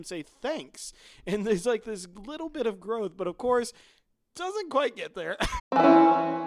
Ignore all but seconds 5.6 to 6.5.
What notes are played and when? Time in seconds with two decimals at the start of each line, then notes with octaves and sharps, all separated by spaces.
5.72 C4
5.76 E3
5.80 E4
5.83 C#4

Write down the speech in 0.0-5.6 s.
say thanks. And there's like this little bit of growth, but of course, doesn't quite get there.